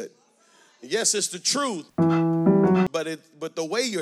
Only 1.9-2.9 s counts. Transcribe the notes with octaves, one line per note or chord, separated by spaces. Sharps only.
E3
G3
F#3